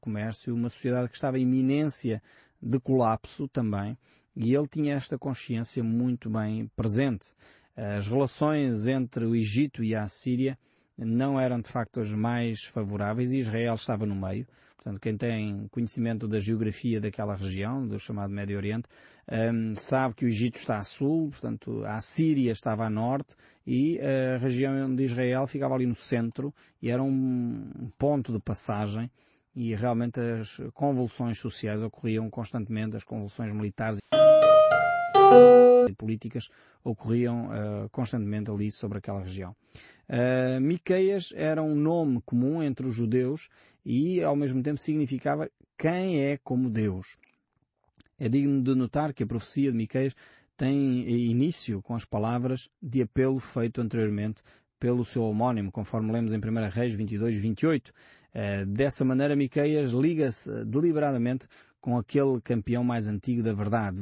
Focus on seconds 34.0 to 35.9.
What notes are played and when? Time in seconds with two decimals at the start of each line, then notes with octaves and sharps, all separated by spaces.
34.13 D#4
34.42 D#5
34.71 F5
35.15 G4
35.31 B3